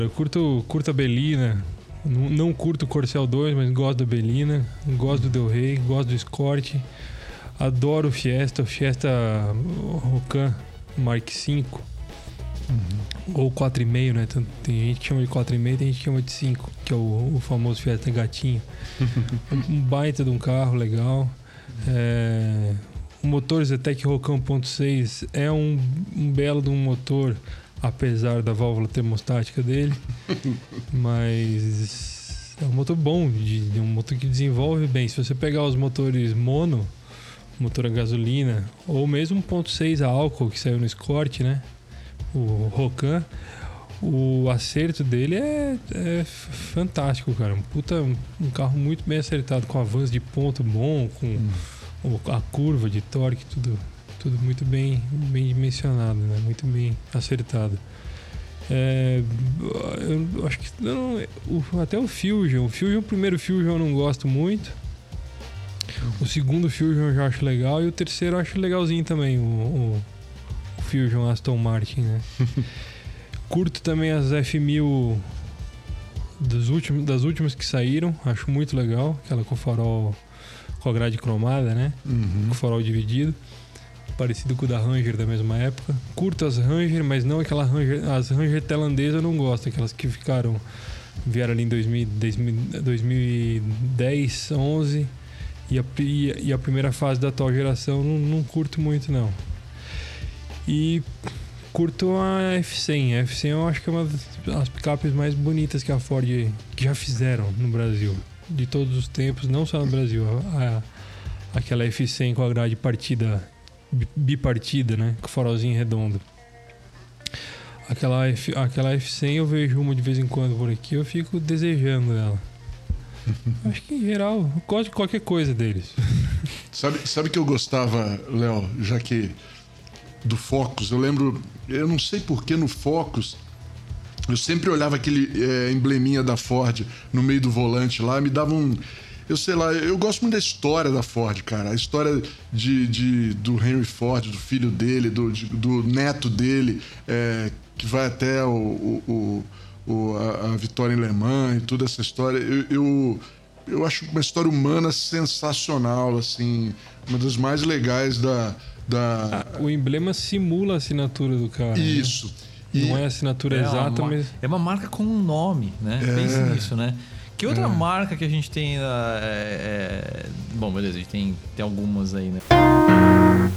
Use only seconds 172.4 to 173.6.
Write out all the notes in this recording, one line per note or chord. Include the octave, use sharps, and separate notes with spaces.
C2 D#4 F4
F#2 A#2 F#3